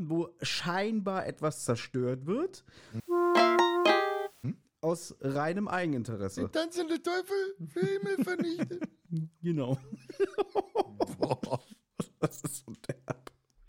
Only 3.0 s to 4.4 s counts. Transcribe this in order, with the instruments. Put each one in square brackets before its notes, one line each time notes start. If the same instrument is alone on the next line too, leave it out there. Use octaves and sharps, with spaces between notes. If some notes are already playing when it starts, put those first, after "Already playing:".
[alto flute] F4
[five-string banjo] A#3 E5 F5
A#5
G4 G#4 D#5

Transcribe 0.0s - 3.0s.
Wo scheinbar etwas zerstört wird.